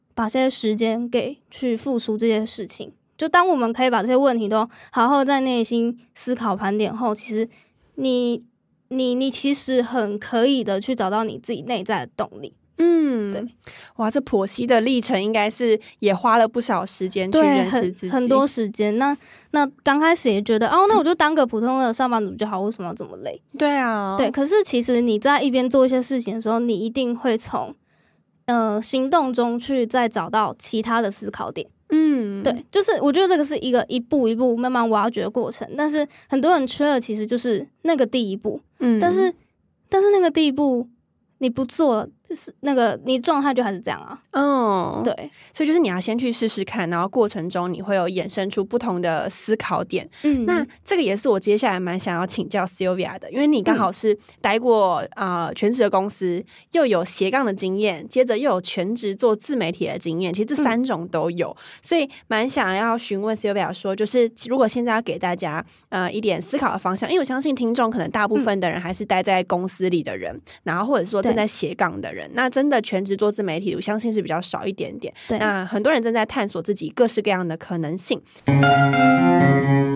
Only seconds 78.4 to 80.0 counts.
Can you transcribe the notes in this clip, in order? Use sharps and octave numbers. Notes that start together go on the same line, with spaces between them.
C#3
F5
C#3
C4 F5
F3
C#3
C#3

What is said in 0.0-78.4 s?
把这些时间给去付出这些事情？就当我们可以把这些问题都好好在内心思考盘点后，其实你你你其实很可以的去找到你自己内在的动力。嗯，对，哇，这婆媳的历程应该是也花了不少时间去认识自己，很多时间。那那刚开始也觉得哦，那我就当个普通的上班族就好，为什么要这么累？对啊，对。可是其实你在一边做一些事情的时候，你一定会从呃行动中去再找到其他的思考点。嗯，对，就是我觉得这个是一个一步一步慢慢挖掘的过程，但是很多人缺的其实就是那个第一步。嗯，但是但是那个第一步你不做，是那个你状态就还是这样啊。嗯，对，所以就是你要先去试试看，然后过程中你会有衍生出不同的思考点。嗯，那这个也是我接下来蛮想要请教 Sylvia 的，因为你刚好是待过啊全职的公司，又有斜杠的经验，接着又有全职做自媒体的经验，其实这三种都有，所以蛮想要询问 Sylvia 说，就是如果现在要给大家呃一点思考的方向，因为我相信听众可能大部分的人还是待在公司里的人，然后或者说正在斜杠的人，那真的全职做自媒体，我相信是比较少一点点。对，那很多人正在探索自己各式各样的可能性。